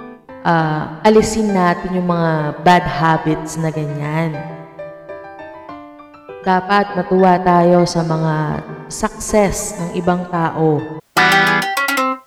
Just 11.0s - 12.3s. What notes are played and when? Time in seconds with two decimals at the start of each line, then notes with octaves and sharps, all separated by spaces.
11.16 E3 G3 B3 F#4
11.32 G4
11.47 G#4
11.62 G4
11.77 C#4
11.88 C#4
11.97 C4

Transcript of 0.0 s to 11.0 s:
uh, alisin natin yung mga bad habits na ganyan dapat matuwa tayo sa mga success ng ibang tao,